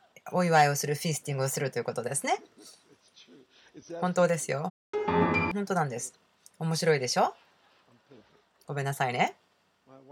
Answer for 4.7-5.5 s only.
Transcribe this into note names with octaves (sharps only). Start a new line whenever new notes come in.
G#4
F2
E3
D7